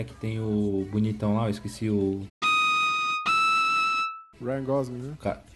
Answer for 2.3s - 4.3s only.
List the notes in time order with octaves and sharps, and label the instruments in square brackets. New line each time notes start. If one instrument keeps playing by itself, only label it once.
[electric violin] D#6
E6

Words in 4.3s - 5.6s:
Ryan Gosling, né?